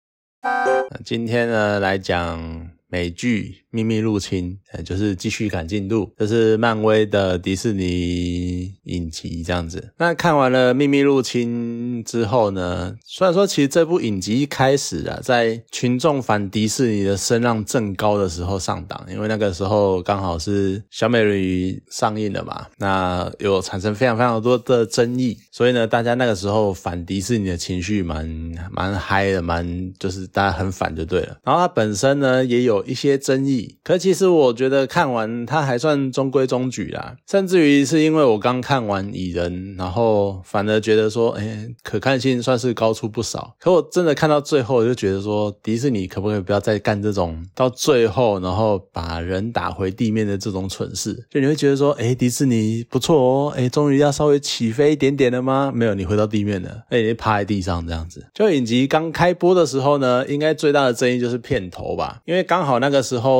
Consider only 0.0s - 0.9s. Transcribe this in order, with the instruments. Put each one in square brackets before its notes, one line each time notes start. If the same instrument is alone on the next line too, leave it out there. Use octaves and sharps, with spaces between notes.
[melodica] B3 C#4 G5
[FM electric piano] G4 C5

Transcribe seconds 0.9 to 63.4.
今天呢，来讲美剧。秘密入侵，呃，就是继续赶进度，这是漫威的迪士尼影集这样子。那看完了秘密入侵之后呢，虽然说其实这部影集一开始啊，在群众反迪士尼的声浪正高的时候上档，因为那个时候刚好是小美人鱼上映了嘛，那有产生非常非常多的争议，所以呢，大家那个时候反迪士尼的情绪蛮蛮嗨的，蛮就是大家很反就对了。然后它本身呢，也有一些争议。可其实我觉得看完它还算中规中矩啦，甚至于是因为我刚看完蚁人，然后反而觉得说，哎，可看性算是高出不少。可我真的看到最后，我就觉得说，迪士尼可不可以不要再干这种到最后，然后把人打回地面的这种蠢事？就你会觉得说，哎，迪士尼不错哦，哎，终于要稍微起飞一点点了吗？没有，你回到地面了，哎，你趴在地上这样子。就影集刚开播的时候呢，应该最大的争议就是片头吧，因为刚好那个时候。